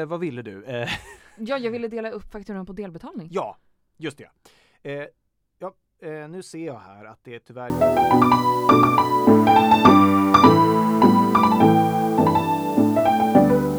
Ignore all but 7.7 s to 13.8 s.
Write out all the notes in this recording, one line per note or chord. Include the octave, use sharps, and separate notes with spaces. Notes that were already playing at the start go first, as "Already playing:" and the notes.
Already playing: E2 B2 B3 D4
E5
G5
B2 B3 D4 B5
D6
B5
B2 A3 D4 D6
D6
B5
A2 A3 D4
G5
A5
A5
G2 G3 D4 D6
D6
A2 E3 A3 B5
A2 G3 B3 B5
D6
B5
A5
A2 E3 A3 G5
G2 E3 A3 D4 A5
B5
A5
A2 A3 D4
E5
G5
G5
D2 D3 G3 B3 D4 D5
B4